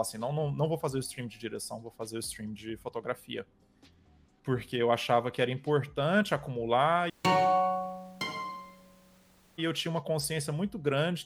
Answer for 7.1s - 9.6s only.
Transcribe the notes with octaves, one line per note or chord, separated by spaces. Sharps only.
F#3
C6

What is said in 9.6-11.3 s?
e eu tinha uma consciência muito grande